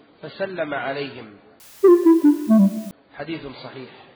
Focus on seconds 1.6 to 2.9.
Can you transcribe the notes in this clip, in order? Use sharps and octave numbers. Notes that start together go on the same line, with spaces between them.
G4
F4
E4
D4
A3
G3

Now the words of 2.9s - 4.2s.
حديث صحيح.